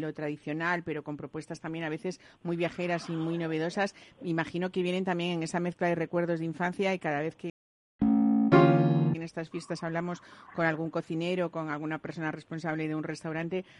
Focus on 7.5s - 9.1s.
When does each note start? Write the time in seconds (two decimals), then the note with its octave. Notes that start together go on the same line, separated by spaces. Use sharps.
8.02 A3 C#4
8.52 D3 E3 A#3 C#4 F4 G4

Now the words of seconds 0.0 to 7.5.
lo tradicional, pero con propuestas también a veces muy viajeras y muy novedosas. Imagino que vienen también en esa mezcla de recuerdos de infancia y cada vez que